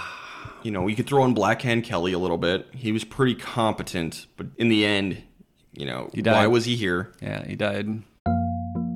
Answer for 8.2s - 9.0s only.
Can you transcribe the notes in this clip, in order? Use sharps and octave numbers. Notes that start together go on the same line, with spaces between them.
F#2 F3 A#3 F5
F3 A#3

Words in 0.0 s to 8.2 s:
you know, you could throw in Black Hand Kelly a little bit. He was pretty competent, but in the end, you know, why was he here? yeah, he died.